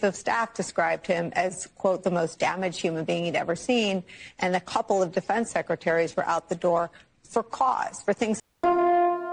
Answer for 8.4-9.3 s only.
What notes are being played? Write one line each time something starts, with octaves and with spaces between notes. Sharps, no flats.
F4